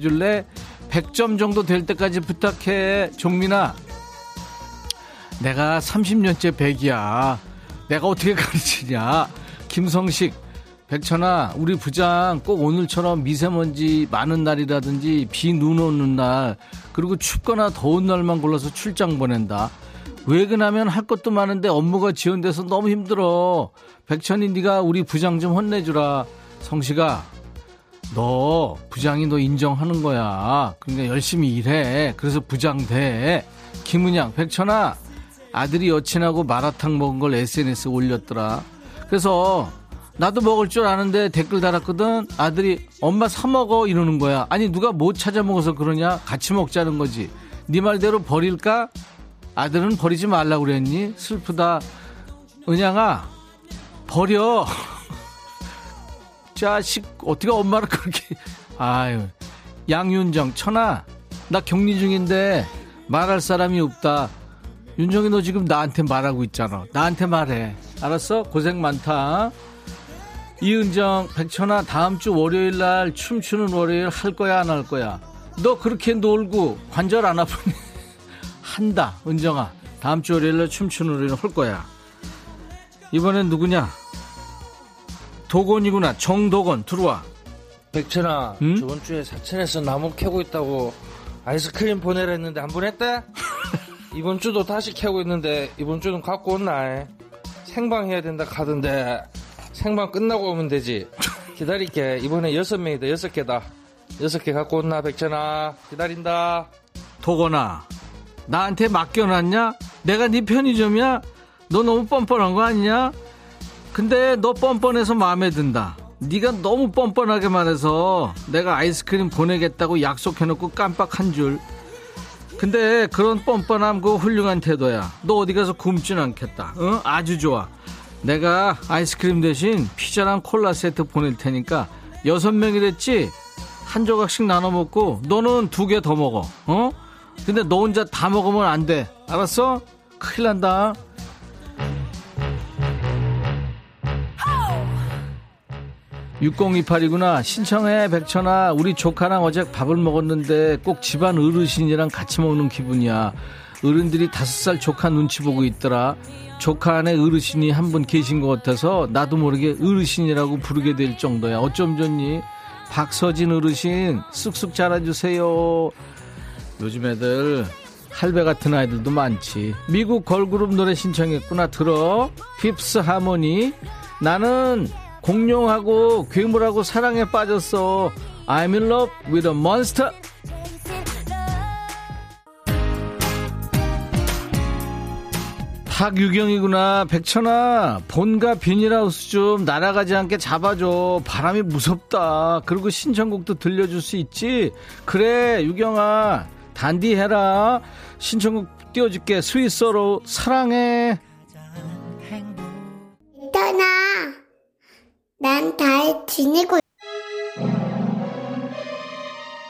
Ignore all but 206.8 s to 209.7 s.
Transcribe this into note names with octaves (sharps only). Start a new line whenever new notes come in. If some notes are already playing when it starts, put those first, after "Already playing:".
G#4 E5 G#5 B6
C3 E3 F#3 G#3 A#3 C4
B3 C4 C#5
D5 D#5 C6 D#6
A#5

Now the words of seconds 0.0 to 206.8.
줄래? 100점 정도 될 때까지 부탁해. 종민아, 내가 30년째 100이야. 내가 어떻게 가르치냐? 김성식, 백천아, 우리 부장 꼭 오늘처럼 미세먼지 많은 날이라든지 비눈 오는 날, 그리고 춥거나 더운 날만 골라서 출장 보낸다. 외근하면 할 것도 많은데 업무가 지연돼서 너무 힘들어. 백천이 네가 우리 부장 좀 혼내주라. 성식아, 너 부장이 너 인정하는 거야. 그러니까 열심히 일해. 그래서 부장 돼. 김은양, 백천아, 아들이 여친하고 마라탕 먹은 걸 SNS에 올렸더라. 그래서 나도 먹을 줄 아는데 댓글 달았거든. 아들이 엄마 사 먹어 이러는 거야. 아니 누가 못 찾아 먹어서 그러냐? 같이 먹자는 거지. 네 말대로 버릴까? 아들은 버리지 말라고 그랬니? 슬프다. 은양아 버려. 자식 어떻게 엄마를 그렇게 아유 양윤정 천아 나 격리 중인데 말할 사람이 없다. 윤정이 너 지금 나한테 말하고 있잖아. 나한테 말해. 알았어? 고생 많다. 이은정, 백천아, 다음 주 월요일 날 춤추는 월요일 할 거야, 안할 거야? 너 그렇게 놀고 관절 안 아프니? 한다, 은정아. 다음 주 월요일 날 춤추는 월요일 할 거야. 이번엔 누구냐? 도건이구나. 정도건, 들어와. 백천아, 응? 저번 주에 사천에서 나무 캐고 있다고 아이스크림 보내라 했는데 안 보냈대? 이번 주도 다시 캐고 있는데 이번 주는 갖고 온나? 생방 해야 된다 카던데 생방 끝나고 오면 되지. 기다릴게. 이번에 여섯 명이다. 여섯 개다. 여섯 개 갖고 온나 백천아. 기다린다. 도건아, 나한테 맡겨놨냐? 내가 네 편의점이야? 너 너무 뻔뻔한 거 아니냐? 근데 너 뻔뻔해서 마음에 든다. 네가 너무 뻔뻔하게 말해서 내가 아이스크림 보내겠다고 약속해놓고 깜빡한 줄. 근데 그런 뻔뻔함 그 훌륭한 태도야. 너 어디 가서 굶진 않겠다. 응? 아주 좋아. 내가 아이스크림 대신 피자랑 콜라 세트 보낼 테니까 여섯 명이랬지? 한 조각씩 나눠 먹고 너는 두개더 먹어. 어? 근데 너 혼자 다 먹으면 안 돼. 알았어? 큰일 난다. 6028이구나. 신청해, 백천아. 우리 조카랑 어제 밥을 먹었는데 꼭 집안 어르신이랑 같이 먹는 기분이야. 어른들이 다섯 살 조카 눈치 보고 있더라. 조카 안에 어르신이 한분 계신 것 같아서 나도 모르게 어르신이라고 부르게 될 정도야. 어쩜 좋니? 박서진 어르신, 쑥쑥 자라주세요. 요즘 애들 할배 같은 아이들도 많지. 미국 걸그룹 노래 신청했구나. 들어. 핍스 하모니. 나는 공룡하고 괴물하고 사랑에 빠졌어. I'm in love with a monster. 박유경이구나. 백천아, 본가 비닐하우스 좀 날아가지 않게 잡아줘. 바람이 무섭다. 그리고 신청곡도 들려줄 수 있지? 그래, 유경아. 단디 해라. 신청곡 띄워줄게. 스위스로 사랑해. 있잖아. 난잘 지내고